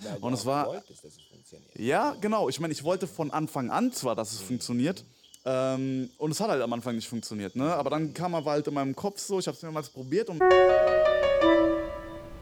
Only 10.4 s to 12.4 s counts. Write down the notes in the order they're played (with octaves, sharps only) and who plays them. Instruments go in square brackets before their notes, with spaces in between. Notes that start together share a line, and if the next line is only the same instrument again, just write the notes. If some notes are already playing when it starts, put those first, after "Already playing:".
Already playing: [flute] F#4
[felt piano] C#5
D#5
D#5
D5
C#5
[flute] E4 [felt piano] D5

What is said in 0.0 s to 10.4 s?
Weil und es war, wolltest, dass es funktioniert. ja, genau. Ich meine, ich wollte von Anfang an zwar, dass es funktioniert. Ähm, und es hat halt am Anfang nicht funktioniert, ne? Aber dann kam aber halt in meinem Kopf so, ich habe es mehrmals probiert und